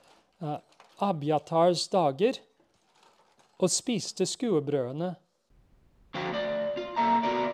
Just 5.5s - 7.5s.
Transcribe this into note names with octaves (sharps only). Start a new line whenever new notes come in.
D3 F3 F#4 C5 F5 G5
A3 D5
F4
B1 A#3 A4 E5 A#5
B3 F4 F#4 A#4 D5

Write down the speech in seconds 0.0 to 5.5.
uh, Abiatars dager og spiste skuebrødene,